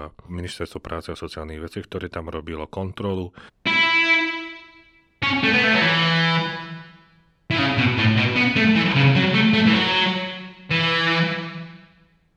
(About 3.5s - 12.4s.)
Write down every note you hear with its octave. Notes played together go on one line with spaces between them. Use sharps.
E4
C#4
A3
B3
A3
F#3
E3
E3
C#3
B2
A2
B2
B3
A3
E3
C#3
F#3
A3
A3
E3
F#3
E3